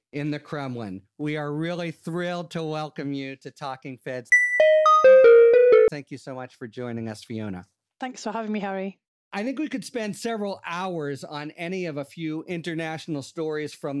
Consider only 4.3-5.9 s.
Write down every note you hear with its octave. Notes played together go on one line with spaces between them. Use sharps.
B6
D#5
D#6
C5
A#4
B4
A4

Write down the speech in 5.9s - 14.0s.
Thank you so much for joining us, Fiona. Thanks for having me, Harry. I think we could spend several hours on any of a few international stories from